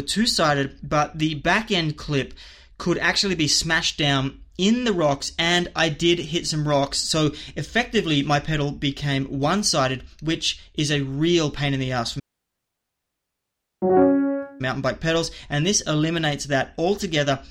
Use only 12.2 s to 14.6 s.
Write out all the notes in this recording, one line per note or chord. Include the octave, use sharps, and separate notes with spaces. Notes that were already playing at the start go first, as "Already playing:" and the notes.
F#3
F#4
C#4